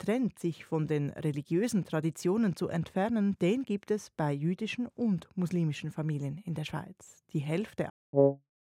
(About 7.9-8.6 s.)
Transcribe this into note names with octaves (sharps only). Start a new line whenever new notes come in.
C#3